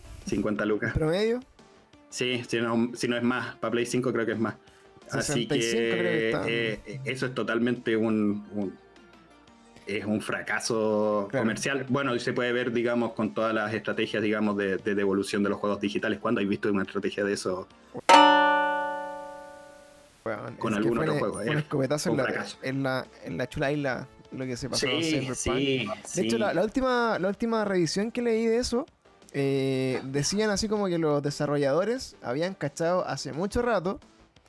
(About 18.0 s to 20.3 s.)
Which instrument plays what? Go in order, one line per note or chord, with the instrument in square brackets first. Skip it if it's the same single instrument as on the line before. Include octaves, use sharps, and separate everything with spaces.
[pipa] F#3 D4